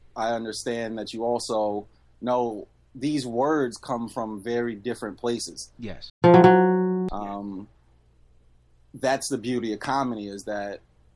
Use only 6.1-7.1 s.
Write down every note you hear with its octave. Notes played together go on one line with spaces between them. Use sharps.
F3
F#3
F#3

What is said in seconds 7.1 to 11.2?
Um, that's the beauty of comedy is that